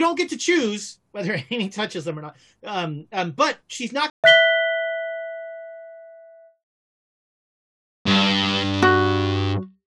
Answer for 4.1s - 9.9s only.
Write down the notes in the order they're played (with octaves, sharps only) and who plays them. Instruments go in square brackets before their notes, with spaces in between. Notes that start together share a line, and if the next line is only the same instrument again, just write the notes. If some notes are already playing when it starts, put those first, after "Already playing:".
[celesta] E5 F#6 B6 G7
[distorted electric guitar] G2
[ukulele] F#4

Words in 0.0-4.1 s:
don't get to choose whether Amy touches them or not. Um, um, but she's not